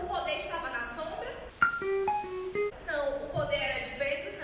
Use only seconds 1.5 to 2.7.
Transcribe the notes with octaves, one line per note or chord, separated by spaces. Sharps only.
F6
G4
G#5
F#4
G#4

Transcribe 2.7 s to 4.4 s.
Não. O poder era de Pedro?